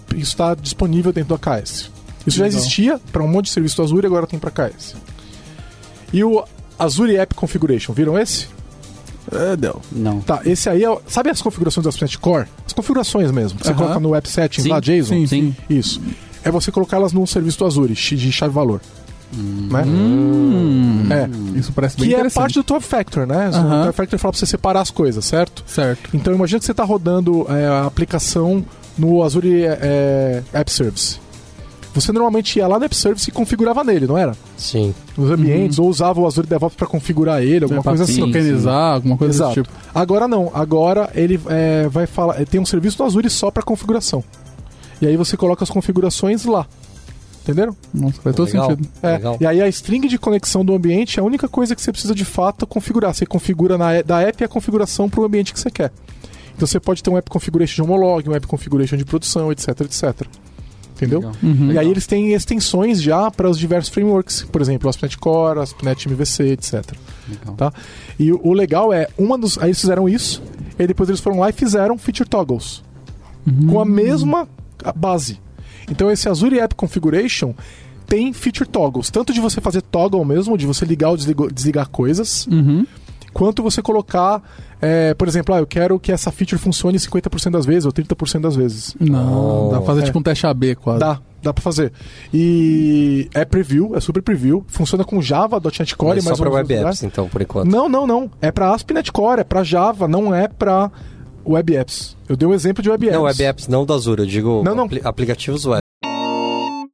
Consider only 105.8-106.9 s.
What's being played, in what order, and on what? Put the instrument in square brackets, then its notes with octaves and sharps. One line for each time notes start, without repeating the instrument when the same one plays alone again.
[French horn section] A#2 D#5 [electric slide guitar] C#4 [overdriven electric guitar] A5 [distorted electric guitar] A#5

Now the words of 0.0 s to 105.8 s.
isso está disponível dentro do AKS. Isso já Legal. existia para um monte de serviço do Azure, agora tem para AKS. E o Azure App Configuration, viram esse? É, deu. Não. Tá, esse aí é. Sabe as configurações do ASP.NET Core? As configurações mesmo. que Você coloca no App Settings Sim, lá, JSON? sim, sim. Isso. É você colocar elas num serviço do Azure, de chave-valor. Né? Hum. É. Isso parece bem Que é interessante. parte do Top Factor, né? O Aham. Top Factor fala pra você separar as coisas, certo? Certo. Então imagina que você está rodando é, a aplicação no Azure é, App Service. Você normalmente ia lá no App Service e configurava nele, não era? Sim. Nos ambientes, ou usava o Azure DevOps para configurar ele, alguma É, coisa assim. tokenizar, alguma coisa Exato. desse tipo. Agora não, agora ele é, vai falar, tem um serviço do Azure só para configuração. E aí você coloca as configurações lá. Entenderam? Nossa, faz todo Legal. sentido. É, Legal. e aí a string de conexão do ambiente é a única coisa que você precisa de fato configurar. Você configura na, da app a configuração para o ambiente que você quer. Então você pode ter um app configuration de homolog, um app configuration de produção, etc, etc. Entendeu? Legal. Uhum. E aí eles têm extensões já para os diversos frameworks, por exemplo, o ASP.NET Core, ASP.NET MVC, etc. Legal. Tá? E o, o legal é, uma dos, aí eles fizeram isso, e depois eles foram lá e fizeram feature toggles com a mesma base. Então esse Azure App Configuration tem feature toggles, tanto de você fazer toggle mesmo, de você ligar ou desligar, desligar coisas, Uhum. quanto você colocar, é, por exemplo, ah, eu quero que essa feature funcione 50% das vezes ou 30% das vezes. Não, dá pra fazer É. tipo um teste AB quase. Dá, dá pra fazer. E é preview, é super preview, funciona com Java, .NET Core, Mas só mais pra web apps, então, por enquanto. Não, não, não. É pra ASP.NET Core, é pra Java, não é pra web apps. Eu dei um exemplo de web apps. Não, web apps não do Azure, eu digo Não, não. apli- aplicativos web.